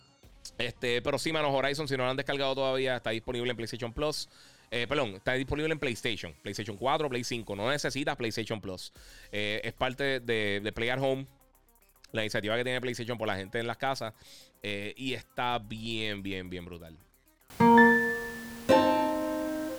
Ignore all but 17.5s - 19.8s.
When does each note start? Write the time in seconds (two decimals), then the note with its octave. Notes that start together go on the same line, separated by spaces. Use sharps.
17.60 A#3
17.77 A6
18.69 C4 D#4 A5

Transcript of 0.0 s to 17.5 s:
Este, pero sí, manos Horizon, si no lo han descargado todavía, está disponible en PlayStation Plus. Eh, perdón, está disponible en PlayStation, PlayStation 4, Play 5. No necesitas PlayStation Plus. Eh, es parte de, de, Play at Home, la iniciativa que tiene PlayStation por la gente en las casas. Eh, y está bien, bien, bien brutal.